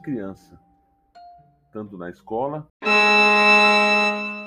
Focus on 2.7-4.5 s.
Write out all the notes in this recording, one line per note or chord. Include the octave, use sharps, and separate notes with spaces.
G#3 E6